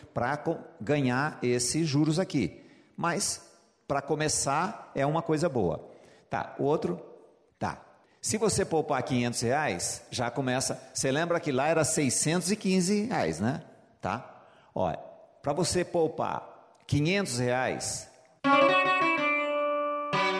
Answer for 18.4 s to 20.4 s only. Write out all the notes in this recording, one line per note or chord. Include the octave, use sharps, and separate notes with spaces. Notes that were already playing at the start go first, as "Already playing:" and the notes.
C#4
D4
E4
F#4
F#4
E4
D4
F#3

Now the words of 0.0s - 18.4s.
para ganhar esses juros aqui. Mas, para começar, é uma coisa boa. Tá, o outro, tá. Se você poupar 500 reais, já começa, você lembra que lá era 615 reais, né? Tá? Olha, para você poupar 500 reais,